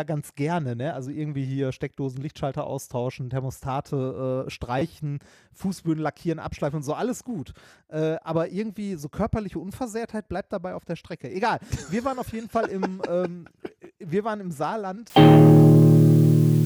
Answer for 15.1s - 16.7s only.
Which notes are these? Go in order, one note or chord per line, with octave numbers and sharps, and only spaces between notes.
A#2 D#3 D#4 G#4 C#5 G5